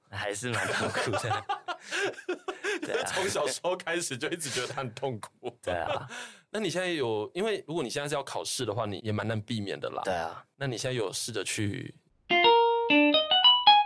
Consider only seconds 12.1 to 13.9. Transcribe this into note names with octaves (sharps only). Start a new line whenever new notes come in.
F4
A#4
D4
D#5
F#5
B5
G#5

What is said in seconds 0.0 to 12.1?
还是蛮痛苦的。对啊，从小时候开始就一直觉得它很痛苦。对啊，那你现在有，因为如果你现在是要考试的话，你也蛮难避免的啦。对啊，那你现在有试着去